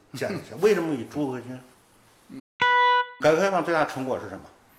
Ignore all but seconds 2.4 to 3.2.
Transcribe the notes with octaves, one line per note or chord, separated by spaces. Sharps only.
B4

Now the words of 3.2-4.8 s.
改革开放最大成果是什么？